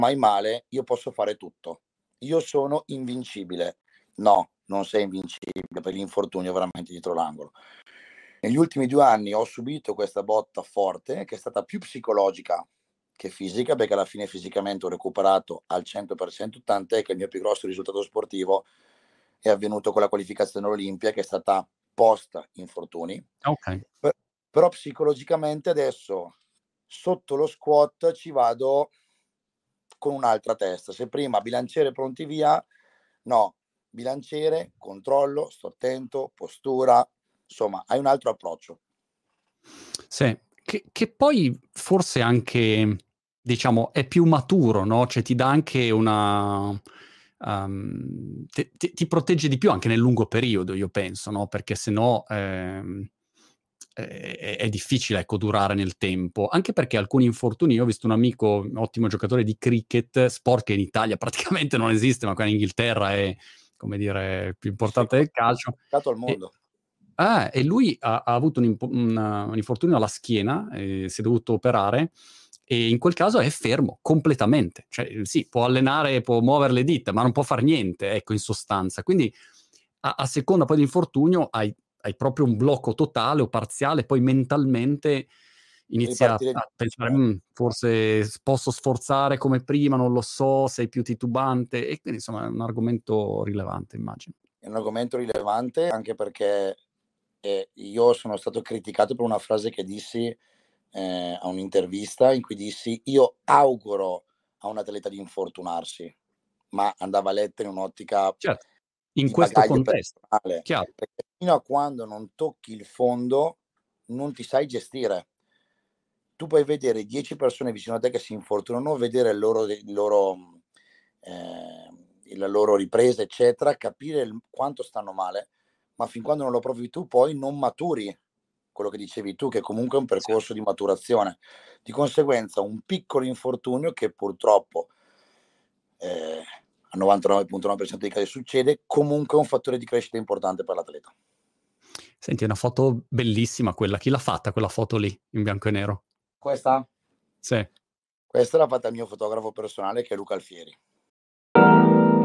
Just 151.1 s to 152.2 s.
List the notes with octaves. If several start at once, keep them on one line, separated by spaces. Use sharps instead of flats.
E3 G3 A3 B3 A#4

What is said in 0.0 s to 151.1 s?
mai male, io posso fare tutto. Io sono invincibile. No, non sei invincibile per l'infortunio veramente dietro l'angolo. Negli ultimi due anni ho subito questa botta forte che è stata più psicologica che fisica, perché alla fine fisicamente ho recuperato al 100%, tant'è che il mio più grosso risultato sportivo è avvenuto con la qualificazione all'Olimpia, che è stata post infortuni. Ok. Per, però psicologicamente adesso sotto lo squat ci vado con un'altra testa. Se prima bilanciere pronti via, no, bilanciere, controllo, sto attento, postura, insomma, hai un altro approccio. Sì, che, che poi forse anche, diciamo, è più maturo, no? Cioè ti dà anche una... Um, ti, ti, ti, protegge di più anche nel lungo periodo, io penso, no? Perché se no... Ehm, è, è, difficile ecco, durare nel tempo, anche perché alcuni infortuni, io ho visto un amico, un ottimo giocatore di cricket, sport che in Italia praticamente non esiste, ma qua in Inghilterra è, come dire, più importante del calcio. Al mondo. E, ah, e lui ha, ha avuto un, un, un, infortunio alla schiena, eh, si è dovuto operare, e in quel caso è fermo completamente. Cioè, sì, può allenare, può muovere le dita, ma non può fare niente, ecco, in sostanza. Quindi a, a seconda poi dell'infortunio hai hai proprio un blocco totale o parziale, poi mentalmente inizi a, a pensare, mm, forse posso sforzare come prima, non lo so, sei più titubante, e quindi insomma è un argomento rilevante, immagino. È un argomento rilevante anche perché eh, io sono stato criticato per una frase che dissi eh, a un'intervista in cui dissi io auguro a un atleta di infortunarsi, ma andava letta in un'ottica certo. in questo contesto. Perché fino a quando non tocchi il fondo non ti sai gestire. Tu puoi vedere 10 persone vicino a te che si infortunano, vedere il loro, il loro, eh, la loro ripresa, eccetera, capire il, quanto stanno male, ma fin quando non lo provi tu poi non maturi quello che dicevi tu, che comunque è un percorso di maturazione. Di conseguenza un piccolo infortunio che purtroppo eh, al 99.9% dei casi succede, comunque è un fattore di crescita importante per l'atleta. Senti, è una foto bellissima quella. Chi l'ha fatta quella foto lì, in bianco e nero? Questa? Sì. Questa l'ha fatta il mio fotografo personale che è Luca Alfieri.